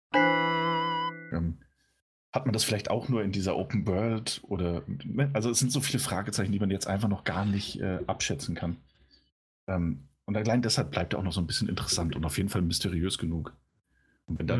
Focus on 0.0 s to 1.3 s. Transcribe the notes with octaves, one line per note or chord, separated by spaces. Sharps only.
E3 D4 C5 B5 F#6 B6 C7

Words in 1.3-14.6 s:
Ähm, hat man das vielleicht auch nur in dieser Open World oder ne? also es sind so viele Fragezeichen, die man jetzt einfach noch gar nicht äh, abschätzen kann. Ähm, und allein deshalb bleibt er auch noch so ein bisschen interessant und auf jeden Fall mysteriös genug. Und wenn da mhm.